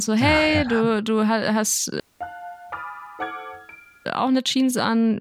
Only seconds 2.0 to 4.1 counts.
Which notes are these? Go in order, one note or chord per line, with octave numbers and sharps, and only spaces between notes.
F5 A5 F#6
G#5 B5 D6 D#6 F6 A6
A4 C5 F#5 D6 F6 G#6
D7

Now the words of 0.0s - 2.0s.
so, hey, ja, ja. du, du hast